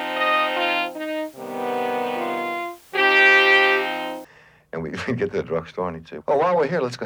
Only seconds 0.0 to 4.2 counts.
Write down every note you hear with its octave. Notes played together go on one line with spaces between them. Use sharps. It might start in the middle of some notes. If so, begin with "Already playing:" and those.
Already playing: F3 C4 D#4
D#5
F4
D#4
C3 D#3 G3 B3
F4
F3 C4 D#4 G4